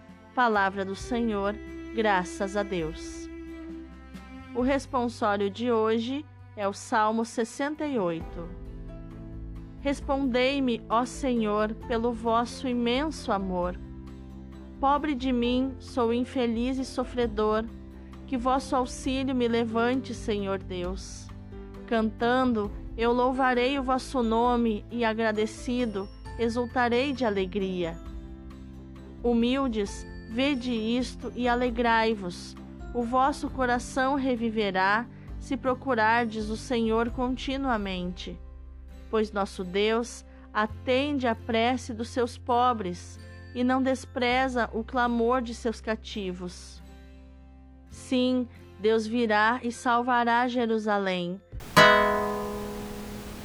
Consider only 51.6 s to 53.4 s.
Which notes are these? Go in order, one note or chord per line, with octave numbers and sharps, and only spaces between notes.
G#3 B3 E5 F#5